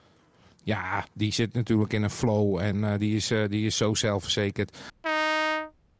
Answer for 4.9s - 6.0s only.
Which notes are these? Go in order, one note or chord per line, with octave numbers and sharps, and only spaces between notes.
D#4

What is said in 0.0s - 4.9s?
Ja, die zit natuurlijk in een flow en uh, die, is, die is zo zelfverzekerd.